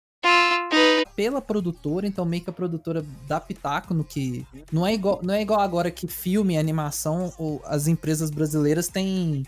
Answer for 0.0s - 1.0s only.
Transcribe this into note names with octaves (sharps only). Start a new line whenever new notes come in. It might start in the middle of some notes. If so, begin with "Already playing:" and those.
F4 E6
D#4 B4